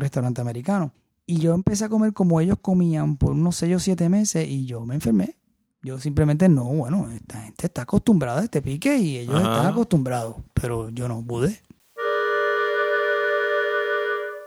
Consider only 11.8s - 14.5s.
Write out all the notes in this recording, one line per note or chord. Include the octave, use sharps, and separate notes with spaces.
G#4 A#4 B4 D5